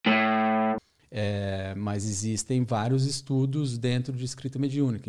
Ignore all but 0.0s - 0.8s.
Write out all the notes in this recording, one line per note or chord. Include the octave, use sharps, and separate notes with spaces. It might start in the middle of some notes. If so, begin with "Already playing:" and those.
A2